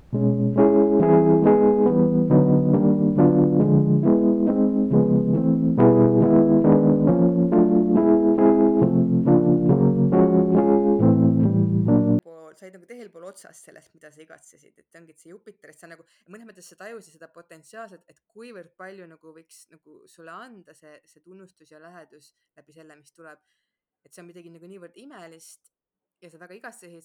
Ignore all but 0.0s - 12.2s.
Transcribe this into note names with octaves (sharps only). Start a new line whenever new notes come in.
B2 G#3 C#4
G#3 C#4 E4 G#4
E3 G3 C4 E4 G#4
G#3 B3 D#4 G#4
E3 G3 B3
D3 F#3 B3 D#4
D#3 G3 A#3 D4
D3 F#3 B3 D4 F4
D3 F3 G#3
G#3 B3 E4
G#3 C4 D#4
C#3 F3 G#3 B3
E3 A3 C4
B2 G3 B3 E4 G#4
D#3 G#3 B3 E4
D#3 G#3 B3 D4
F3 A#3 C#4
F#3 A3 D4 F4
G#3 B3 E4 G#4
G#3 C4 E4 G#4
C3 F3 A3 C4
C#3 F3 A#3 D4 F4
C#3 F#3 A#3
F3 G#3 C#4 F#4
G#3 C#4 F4 G#4
A2 E3 A3 C4
A2 E3 G3
A#2 F#3 A#3 D4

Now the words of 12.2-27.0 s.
pool, sa olid nagu teisel pool otsast sellest, mida sa igatsesid, et ongi, et see Jupiter, et sa nagu mõnes mõttes sa tajusid seda potentsiaalset, et kuivõrd palju nagu võiks nagu sulle anda see, see tunnustus ja lähedus läbi selle, mis tuleb. et see on midagi nagu niivõrd imelist ja sa väga igatsesid